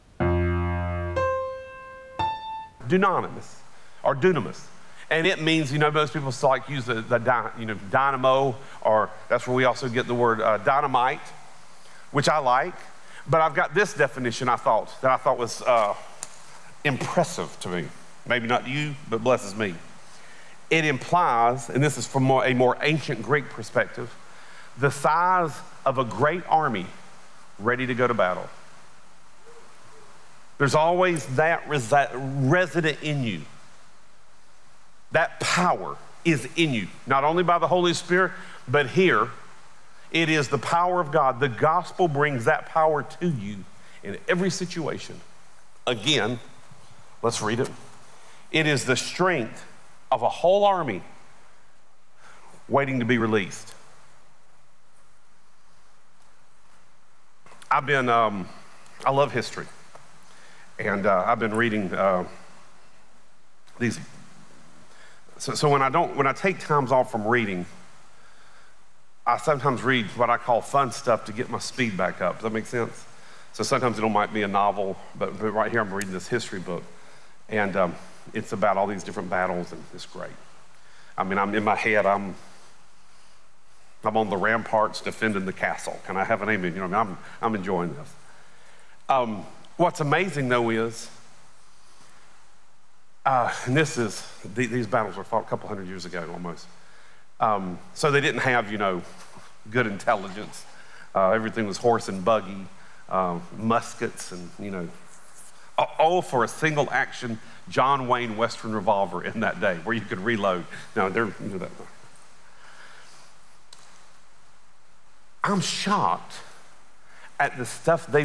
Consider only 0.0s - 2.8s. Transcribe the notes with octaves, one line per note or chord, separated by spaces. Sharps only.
F2
C5
A5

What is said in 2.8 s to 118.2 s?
dunamis or dunamis. And it means, you know, most people like use the, the you know, dynamo, or that's where we also get the word uh, dynamite, which I like. But I've got this definition I thought that I thought was uh, impressive to me. Maybe not you, but blesses me. it implies, and this is from a more ancient Greek perspective, the size of a great army ready to go to battle. There's always that resi- resident in you. That power is in you, not only by the Holy Spirit, but here it is the power of God. The gospel brings that power to you in every situation. Again, let's read it. It is the strength of a whole army waiting to be released. I've been, um, I love history. And uh, I've been reading uh, these. So, so when I don't, when I take times off from reading, I sometimes read what I call fun stuff to get my speed back up. Does that make sense? So sometimes it might be a novel, but, right here I'm reading this history book. And um, it's about all these different battles, and it's great. I mean, I'm in my head, I'm, I'm on the ramparts defending the castle. Can I have an amen? You know, I am I'm, I'm enjoying this. Um, what's amazing, though, is, uh, and this is, these battles were fought a couple hundred years ago almost. Um, so they didn't have, you know, good intelligence. Uh, everything was horse and buggy, uh, muskets, and, you know, all for a single action John Wayne Western revolver in that day where you could reload. Now, they're, you know. I'm shocked at the stuff they